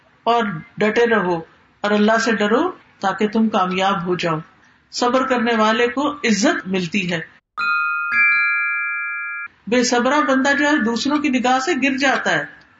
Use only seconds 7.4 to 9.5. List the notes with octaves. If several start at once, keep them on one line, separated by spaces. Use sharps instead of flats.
D#6 F6 D#7
G#6 C7 D7
F6